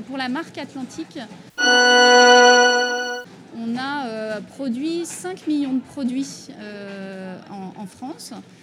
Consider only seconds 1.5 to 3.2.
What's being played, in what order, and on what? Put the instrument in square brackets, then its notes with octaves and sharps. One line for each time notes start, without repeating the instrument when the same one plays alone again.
[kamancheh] B3 F#6